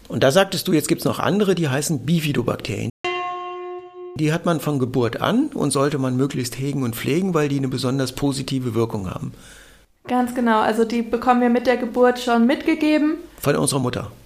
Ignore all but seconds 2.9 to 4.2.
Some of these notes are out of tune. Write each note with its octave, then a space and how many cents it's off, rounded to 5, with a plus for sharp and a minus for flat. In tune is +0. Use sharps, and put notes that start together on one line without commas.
F4 +45